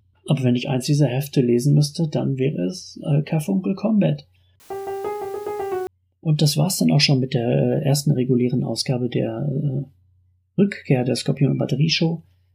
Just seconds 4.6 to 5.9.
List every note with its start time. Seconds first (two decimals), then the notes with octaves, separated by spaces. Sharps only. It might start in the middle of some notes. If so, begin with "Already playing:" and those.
4.70 G4
4.87 G4
5.04 G#4
5.21 G4
5.34 G#4
5.46 G#4
5.59 G4
5.72 F#4